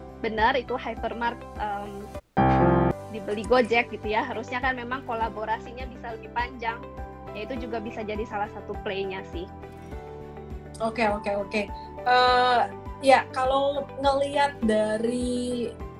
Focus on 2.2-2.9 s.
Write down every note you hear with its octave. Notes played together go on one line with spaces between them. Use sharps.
C2 G5
F3